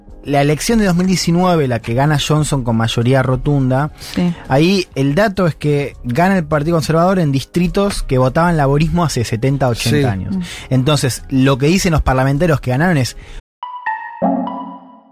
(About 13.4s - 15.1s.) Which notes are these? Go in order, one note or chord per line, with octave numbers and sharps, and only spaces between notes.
B5
A5 A#5 A6 A#6
F#3 A3 A#3 C4 C#4
B5